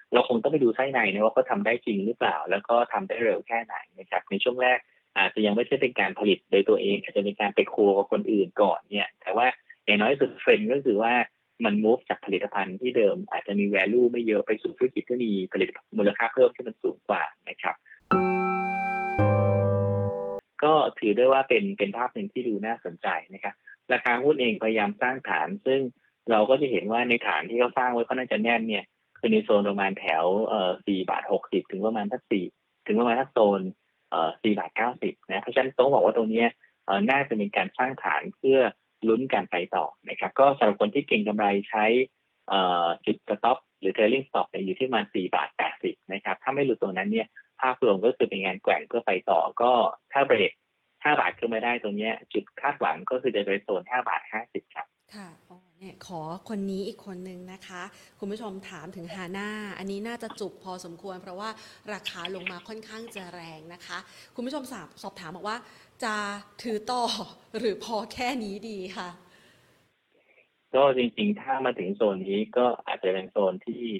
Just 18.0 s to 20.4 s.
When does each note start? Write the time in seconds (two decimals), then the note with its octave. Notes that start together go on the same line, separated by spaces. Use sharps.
18.11 F#3 A3 G5 E6
19.19 G#2 E3 G3 C5